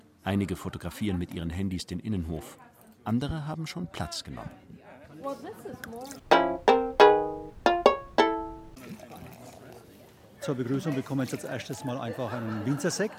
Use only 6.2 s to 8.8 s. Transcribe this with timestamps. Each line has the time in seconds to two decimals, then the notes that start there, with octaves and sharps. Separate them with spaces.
6.31 F3 C#4 E4
6.68 C4 A#4
7.00 D#3 G#4 B4
7.66 F4
7.86 C#5
8.18 E4 A4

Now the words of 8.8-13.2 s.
Zur Begrüßung bekommen jetzt als erstes mal einfach einen Winzersekt.